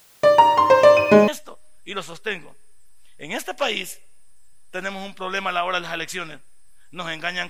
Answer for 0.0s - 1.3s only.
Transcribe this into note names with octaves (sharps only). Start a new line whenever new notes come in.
D5
A#5
C6
C5
D5
D#7
G#3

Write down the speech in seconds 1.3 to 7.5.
esto, y lo sostengo. En este país tenemos un problema a la hora de las elecciones. Nos engañan